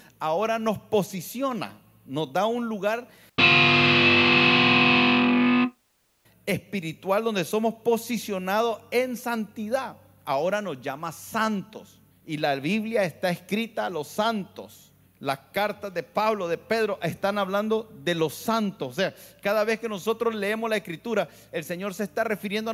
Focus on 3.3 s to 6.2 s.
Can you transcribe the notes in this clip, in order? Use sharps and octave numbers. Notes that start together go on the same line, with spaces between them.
B3 F4